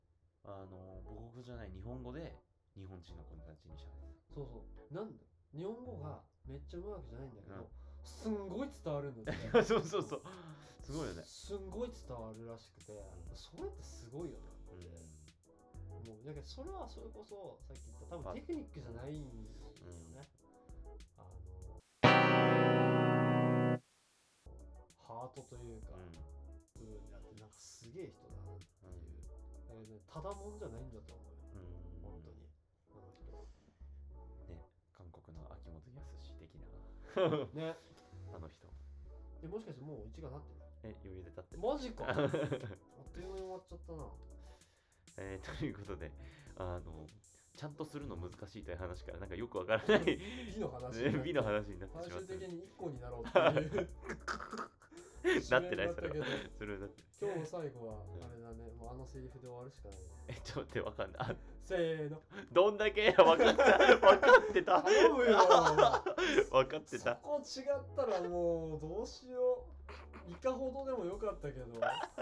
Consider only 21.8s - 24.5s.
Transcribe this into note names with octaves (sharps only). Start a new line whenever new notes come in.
B2 D#3 F#3 B3 C4 G4